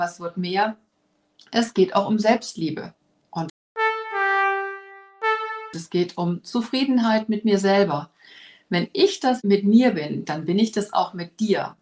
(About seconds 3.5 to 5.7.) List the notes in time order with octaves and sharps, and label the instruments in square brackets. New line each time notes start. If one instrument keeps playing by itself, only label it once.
[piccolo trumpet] A4
G4
A4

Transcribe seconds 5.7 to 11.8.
es geht um Zufriedenheit mit mir selber. Wenn ich das mit mir bin, dann bin ich das auch mit dir.